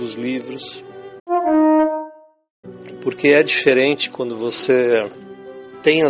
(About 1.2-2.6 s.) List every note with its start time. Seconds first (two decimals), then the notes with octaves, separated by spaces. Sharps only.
1.29 F4
1.45 D#4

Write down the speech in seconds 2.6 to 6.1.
Porque é diferente quando você tem a